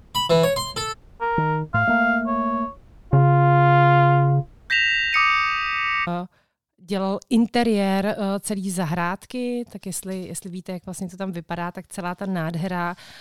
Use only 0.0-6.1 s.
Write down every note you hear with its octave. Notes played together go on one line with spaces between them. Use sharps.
B5
E3
C#5
C6
A4
A#4
D#3
A2 F5
A3 A#3
C#5
C#3 F4
G6 A#6 B6 E7 F7
D6 D#6 C#7 D#7